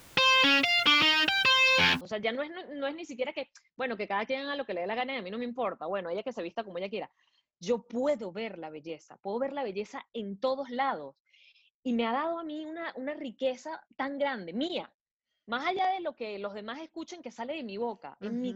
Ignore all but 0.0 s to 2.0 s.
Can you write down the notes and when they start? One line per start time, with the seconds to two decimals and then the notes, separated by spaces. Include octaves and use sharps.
0.18 C5
0.44 C#4
0.64 F5
0.87 D4
1.02 D#4
1.29 G5
1.45 C5
1.78 F2